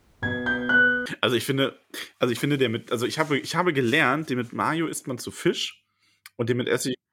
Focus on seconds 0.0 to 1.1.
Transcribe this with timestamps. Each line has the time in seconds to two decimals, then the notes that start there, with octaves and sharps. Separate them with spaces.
0.22 B2 G#6
0.46 B3 G6
0.69 B3 F#6